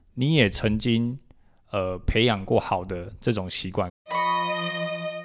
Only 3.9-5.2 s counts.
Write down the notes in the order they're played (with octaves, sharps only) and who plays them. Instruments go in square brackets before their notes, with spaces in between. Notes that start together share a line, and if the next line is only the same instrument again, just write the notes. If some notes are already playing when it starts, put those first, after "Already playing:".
[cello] F3 [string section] D#5 [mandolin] B5 C#6